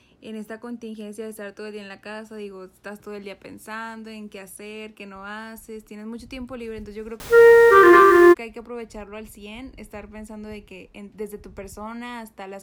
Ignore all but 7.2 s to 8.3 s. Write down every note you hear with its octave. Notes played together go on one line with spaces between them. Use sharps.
A#4
G4
F4
G4
F4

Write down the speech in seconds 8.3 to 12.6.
que hay que aprovecharlo al 100, estar pensando de que desde tu persona hasta las